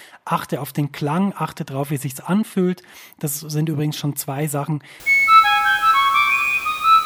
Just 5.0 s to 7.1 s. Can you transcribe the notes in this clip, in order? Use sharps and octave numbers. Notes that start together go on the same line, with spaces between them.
C#7
E6
G#5
G6
E6
C#6
D6
D#7
D#6
E6